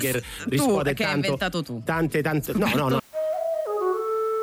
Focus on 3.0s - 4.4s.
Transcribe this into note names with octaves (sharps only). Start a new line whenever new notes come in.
D#5
F#5
E5
D#5
G#4
F#4
A4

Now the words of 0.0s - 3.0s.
che riscuote che hai inventato tu. Tante, tante. No, no, no.